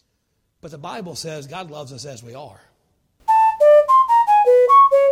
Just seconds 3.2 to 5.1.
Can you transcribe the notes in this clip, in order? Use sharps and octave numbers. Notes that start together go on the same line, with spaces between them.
A5
D5
C6
A#5
G#5
B4
C#6
C#5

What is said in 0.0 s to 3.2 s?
But the Bible says God loves us as we are.